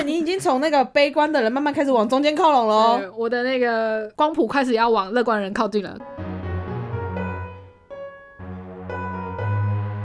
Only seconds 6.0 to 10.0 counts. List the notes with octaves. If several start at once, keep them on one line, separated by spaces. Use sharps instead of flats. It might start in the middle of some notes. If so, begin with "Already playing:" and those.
Already playing: B3 C#4
F#2 D#4
F2 F#4
F#2
B2 G#4
A#2
F#2 A#4
B4
C#5
F#2
B4
A#4
G#2 B4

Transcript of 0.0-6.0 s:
你已经从那个悲观的人慢慢开始往中间靠拢了我的那个光谱开始要往乐观人靠近了。